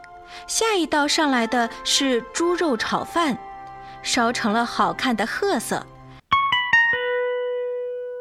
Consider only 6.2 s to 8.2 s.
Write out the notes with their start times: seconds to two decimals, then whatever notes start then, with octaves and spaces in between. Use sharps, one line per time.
6.33 C#6
6.52 B5
6.73 A#5
6.93 B4